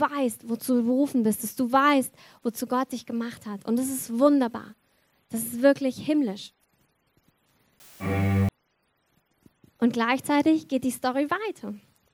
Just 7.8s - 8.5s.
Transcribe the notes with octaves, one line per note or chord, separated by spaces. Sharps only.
G2